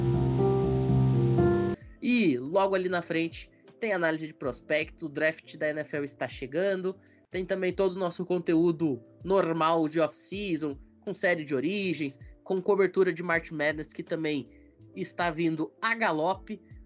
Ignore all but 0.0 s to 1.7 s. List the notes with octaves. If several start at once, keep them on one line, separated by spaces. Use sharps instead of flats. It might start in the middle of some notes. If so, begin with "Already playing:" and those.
Already playing: C2 A#2 G3
C2
G3 G4
C2
C2
A#2
G2 F4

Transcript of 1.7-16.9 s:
E logo ali na frente tem análise de prospecto, o draft da NFL está chegando, tem também todo o nosso conteúdo normal de off-season, com série de origens, com cobertura de March Madness que também está vindo a galope.